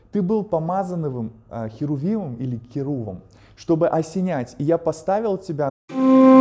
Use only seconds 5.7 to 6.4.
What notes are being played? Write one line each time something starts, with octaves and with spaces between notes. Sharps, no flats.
C4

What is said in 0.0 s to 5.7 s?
Ты был помазанным э, херувимом или керувом, чтобы осенять. И я поставил тебя